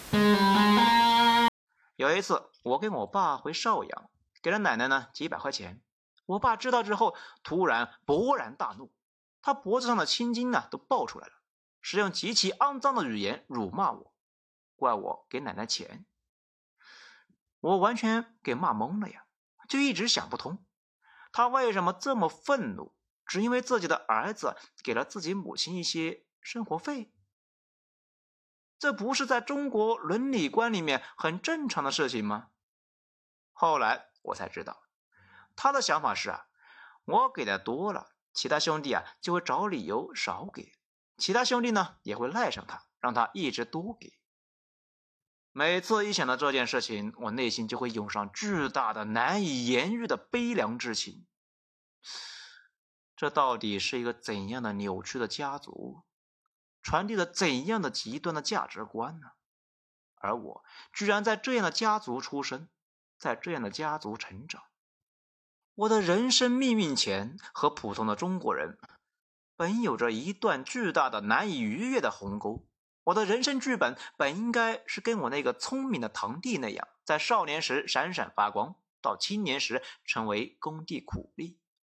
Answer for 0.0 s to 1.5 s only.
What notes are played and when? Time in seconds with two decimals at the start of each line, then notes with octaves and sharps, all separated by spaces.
0.13 G#3
0.34 G3
0.55 G#3
0.77 A#3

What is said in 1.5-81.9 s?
有一次，我跟我爸回邵阳，给了奶奶呢几百块钱。我爸知道之后，突然勃然大怒，他脖子上的青筋呢都爆出来了，使用极其肮脏的语言辱骂我，怪我给奶奶钱。我完全给骂懵了呀，就一直想不通，他为什么这么愤怒，只因为自己的儿子给了自己母亲一些生活费，这不是在中国伦理观里面很正常的事情吗？后来我才知道，他的想法是啊，我给的多了，其他兄弟啊就会找理由少给，其他兄弟呢也会赖上他，让他一直多给。每次一想到这件事情，我内心就会涌上巨大的、难以言喻的悲凉之情。这到底是一个怎样的扭曲的家族，传递了怎样的极端的价值观呢？而我居然在这样的家族出生，在这样的家族成长，我的人生命运前和普通的中国人本有着一段巨大的、难以逾越的鸿沟。我的人生剧本本应该是跟我那个聪明的堂弟那样，在少年时闪闪发光，到青年时成为工地苦力。